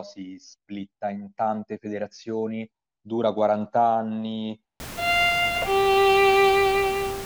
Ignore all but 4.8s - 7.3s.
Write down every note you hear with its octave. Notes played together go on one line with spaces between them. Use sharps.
F5
G4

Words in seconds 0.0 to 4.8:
si splitta in tante federazioni, dura 40 anni,